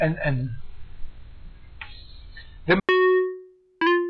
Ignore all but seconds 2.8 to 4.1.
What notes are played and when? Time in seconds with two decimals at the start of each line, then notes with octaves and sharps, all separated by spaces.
2.89 F#4
3.81 E4
3.86 F4